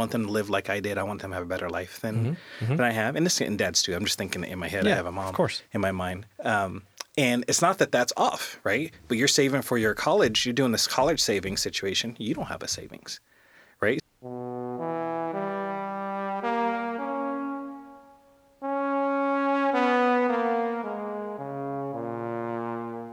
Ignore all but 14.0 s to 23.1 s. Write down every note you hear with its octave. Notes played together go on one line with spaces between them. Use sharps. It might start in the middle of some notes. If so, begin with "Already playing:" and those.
B2
E3
G3
A#3
C#4
C#4
B3
A#3
G#3
C#3
A#2